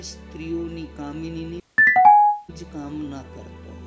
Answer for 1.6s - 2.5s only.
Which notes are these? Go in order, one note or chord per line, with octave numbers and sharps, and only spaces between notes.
A6
B6
F#5
G#5